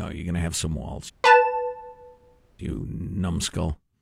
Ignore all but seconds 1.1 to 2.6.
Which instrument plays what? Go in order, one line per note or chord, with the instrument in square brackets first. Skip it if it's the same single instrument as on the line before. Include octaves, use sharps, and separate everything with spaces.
[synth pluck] B4 A5 E7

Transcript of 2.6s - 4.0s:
You numbskull.